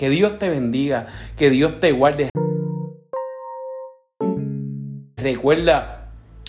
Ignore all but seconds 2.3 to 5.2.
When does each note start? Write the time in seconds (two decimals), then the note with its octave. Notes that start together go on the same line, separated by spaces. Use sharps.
2.35 D3 F3 A#4 B4
3.13 C5 A#5
4.21 F#3 G3 A3 C#4 A4
4.37 C#3 G#3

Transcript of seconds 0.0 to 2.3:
Que Dios te bendiga, que Dios te guarde.